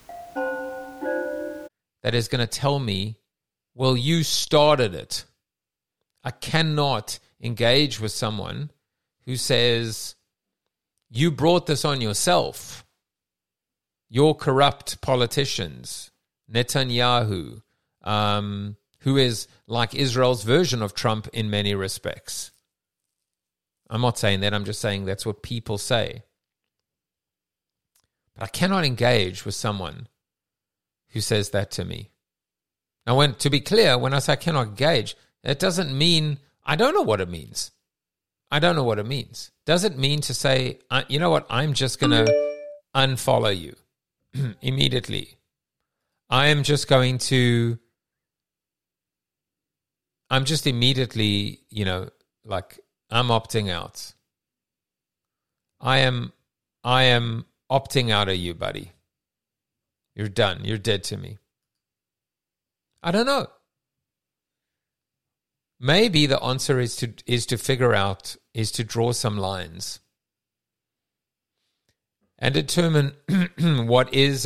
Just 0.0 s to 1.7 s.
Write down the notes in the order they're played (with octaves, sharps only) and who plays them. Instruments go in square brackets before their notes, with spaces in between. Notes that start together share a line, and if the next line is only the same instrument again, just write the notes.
[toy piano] F5
C#4 C5 A5 B5 C6
D#4 F4 C5 D5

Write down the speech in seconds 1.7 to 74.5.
that is going to tell me, well, you started it. I cannot engage with someone who says, you brought this on yourself. Your corrupt politicians, Netanyahu, um, who is like Israel's version of Trump in many respects. I'm not saying that, I'm just saying that's what people say. But I cannot engage with someone who says that to me. Now, when to be clear, when I say I cannot engage, it doesn't mean I don't know what it means. I don't know what it means. Does it mean to say, you know what, I'm just going to unfollow you immediately? I am just going to, I'm just immediately, you know, like I'm opting out. I am, I am opting out of you, buddy. You're done. You're dead to me. I don't know. Maybe the answer is to is to figure out is to draw some lines and determine what is